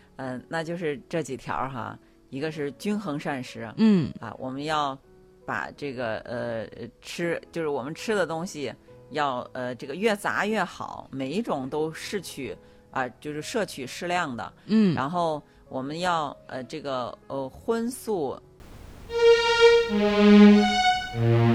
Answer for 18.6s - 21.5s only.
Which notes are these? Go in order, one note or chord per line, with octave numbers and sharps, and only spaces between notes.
A#4
G#3
F#5
A#2